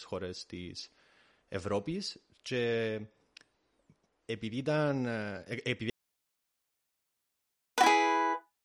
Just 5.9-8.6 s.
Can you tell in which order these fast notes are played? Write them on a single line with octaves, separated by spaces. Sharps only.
B4 F#4 E4 G#4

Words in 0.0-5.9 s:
χώρες της Ευρώπης και επειδή, ήταν, ε, επειδή